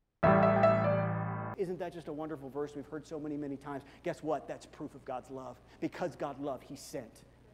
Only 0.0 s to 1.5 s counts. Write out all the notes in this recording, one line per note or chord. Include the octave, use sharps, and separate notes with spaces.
A1 A2 G3 E5
E5
G5
E5
D5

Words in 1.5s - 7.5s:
Isn't that just a wonderful verse we've heard so many, many times? Guess what? That's proof of God's love. Because God loved, he sent.